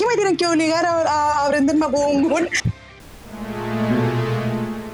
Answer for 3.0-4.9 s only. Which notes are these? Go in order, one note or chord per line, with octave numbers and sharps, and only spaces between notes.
A#2 G#3 A3
B2